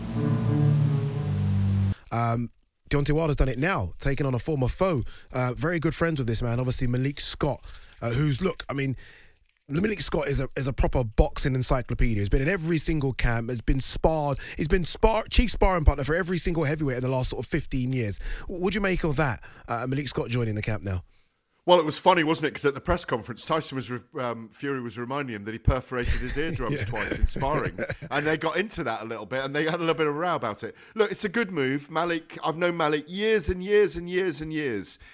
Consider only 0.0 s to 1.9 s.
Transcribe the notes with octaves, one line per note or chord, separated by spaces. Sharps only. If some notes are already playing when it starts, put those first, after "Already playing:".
Already playing: A#1 A2
D3
D3
C#3
G1 G2 D3